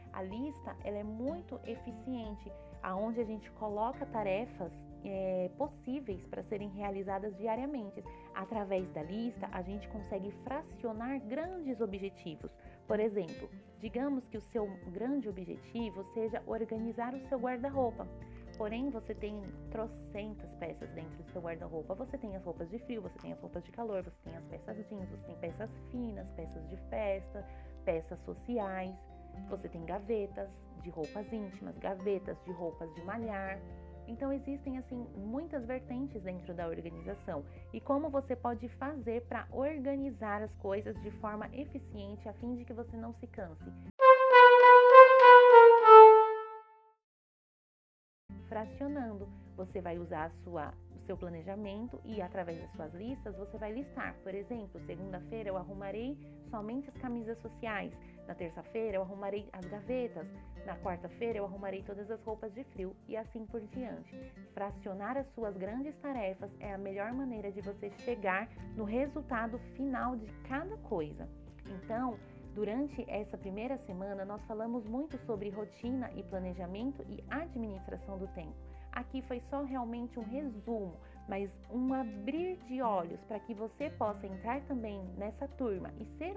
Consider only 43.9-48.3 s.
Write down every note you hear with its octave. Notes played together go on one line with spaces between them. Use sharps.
C5
B4
B4
C5
B4
A#4
A4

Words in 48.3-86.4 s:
Fracionando, você vai usar a sua, seu planejamento e através das suas listas você vai listar. Por exemplo, segunda-feira eu arrumarei somente as camisas sociais. Na terça-feira eu arrumarei as gavetas. Na quarta-feira eu arrumarei todas as roupas de frio e assim por diante. Fracionar as suas grandes tarefas é a melhor maneira de você chegar no resultado final de cada coisa. Então, durante essa primeira semana, nós falamos muito sobre rotina e planejamento e administração do tempo. Aqui foi só realmente um resumo, mas um abrir de olhos para que você possa entrar também nessa turma e ser